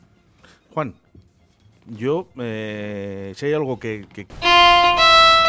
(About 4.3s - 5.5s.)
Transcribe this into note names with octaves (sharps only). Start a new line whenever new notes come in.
F4
E5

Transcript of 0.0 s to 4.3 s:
Juan, yo, eh, si hay algo que,